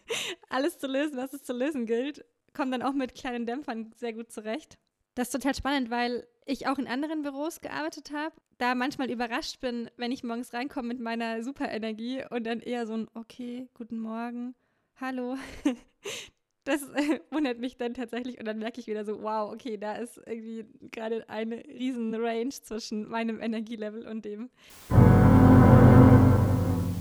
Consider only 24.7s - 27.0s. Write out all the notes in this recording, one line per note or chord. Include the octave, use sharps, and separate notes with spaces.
F1 G2 B2 C4